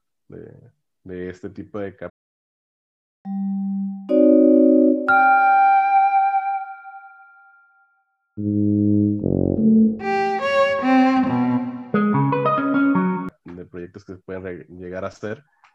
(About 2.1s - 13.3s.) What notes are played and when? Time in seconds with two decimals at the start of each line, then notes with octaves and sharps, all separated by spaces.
3.25 G3
4.09 C4 D#4 F#4 C#5 D5
5.09 G5 F6
8.38 G#2
9.21 F#1
9.58 A3
10.02 G4
10.42 C#5
10.82 C4
11.27 B2
11.94 G#3
12.14 C#3
12.32 B4
12.46 D#5
12.58 C#4
12.74 C#4
12.95 F#3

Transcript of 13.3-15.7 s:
de proyectos que se pueden llegar a hacer.